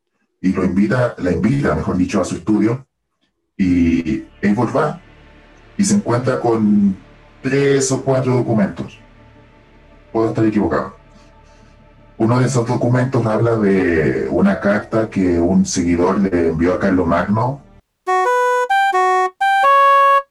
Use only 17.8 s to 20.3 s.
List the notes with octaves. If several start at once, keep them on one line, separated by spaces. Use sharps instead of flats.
F#4
B4
G5
F#4
G5
C#5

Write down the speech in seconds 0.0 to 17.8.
Y lo invita, la invita, mejor dicho, a su estudio. Y Eivor va y se encuentra con tres o cuatro documentos. Puedo estar equivocado. Uno de esos documentos habla de una carta que un seguidor le envió a Carlos Magno